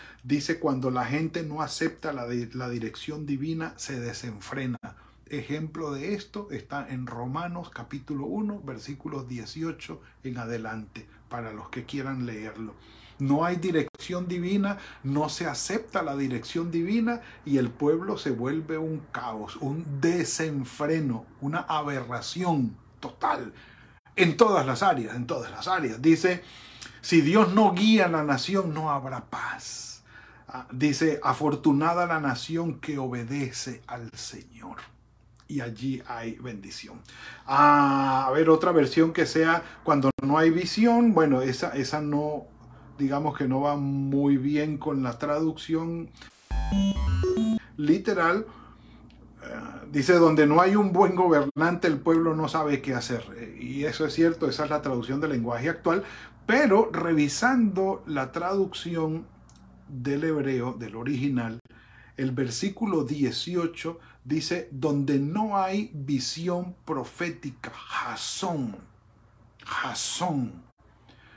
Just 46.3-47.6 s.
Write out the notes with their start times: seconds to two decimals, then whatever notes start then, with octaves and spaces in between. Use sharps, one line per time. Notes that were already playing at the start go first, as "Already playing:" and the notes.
46.51 G#1
46.72 G3
46.96 C2
47.07 F2
47.23 F#4
47.37 A3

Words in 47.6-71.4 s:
literal. Eh, dice, donde no hay un buen gobernante, el pueblo no sabe qué hacer. Y eso es cierto, esa es la traducción del lenguaje actual. Pero revisando la traducción del hebreo, del original, el versículo 18 dice, donde no hay visión profética, Jasón, Jasón.